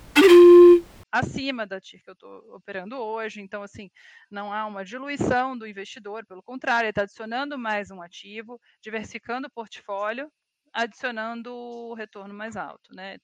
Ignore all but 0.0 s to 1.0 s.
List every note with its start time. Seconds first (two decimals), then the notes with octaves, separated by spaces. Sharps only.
0.16 D4
0.22 G4
0.29 F4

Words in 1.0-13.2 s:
acima da TIR que eu estou operando hoje, então, assim, não há uma diluição do investidor, pelo contrário, ele está adicionando mais um ativo, diversificando o portfólio, adicionando o retorno mais alto, né?